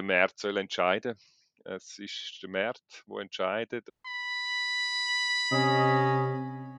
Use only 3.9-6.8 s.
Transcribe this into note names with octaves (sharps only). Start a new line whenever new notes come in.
B5
C3 C#4 D#5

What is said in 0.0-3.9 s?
Markt soll entscheiden. Es ist der Markt, der entscheidet